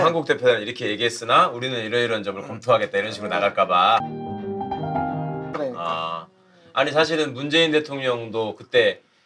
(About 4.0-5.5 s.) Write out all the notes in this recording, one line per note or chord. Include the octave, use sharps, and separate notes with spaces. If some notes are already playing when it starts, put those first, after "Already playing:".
Already playing: A#2 D#3 G5
G3
G#2
G3
C3 G5
G5
D#3
F5
F2 F5 G#5
D#3
C3